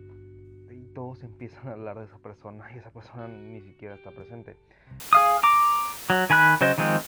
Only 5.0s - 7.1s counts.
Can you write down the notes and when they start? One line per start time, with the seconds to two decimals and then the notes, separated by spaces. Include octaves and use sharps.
5.13 G#4 F5 D#6
5.43 A#5 D6
6.10 F#3
6.30 D#3 G#5 B5 F#6
6.61 C#3 F#3 C5 D#5
6.78 D#3 F3 G#3 C4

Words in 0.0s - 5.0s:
y todos empiezan a hablar de esa persona y esa persona ni siquiera está presente.